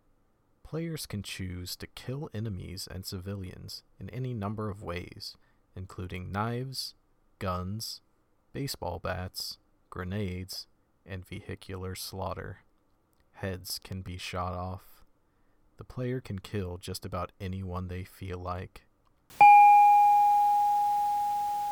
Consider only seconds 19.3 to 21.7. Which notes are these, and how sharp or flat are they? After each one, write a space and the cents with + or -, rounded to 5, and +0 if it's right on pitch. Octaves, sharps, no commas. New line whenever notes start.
G#5 -15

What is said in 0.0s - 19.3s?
Players can choose to kill enemies and civilians in any number of ways, including knives, guns, baseball bats, grenades, and vehicular slaughter. Heads can be shot off. The player can kill just about anyone they feel like.